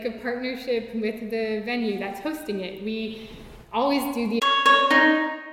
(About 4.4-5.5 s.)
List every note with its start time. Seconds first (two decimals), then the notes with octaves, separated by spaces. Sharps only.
4.42 C#5
4.66 C#5
4.91 D#4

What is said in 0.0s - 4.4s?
a partnership with the venue that's hosting it. We always do the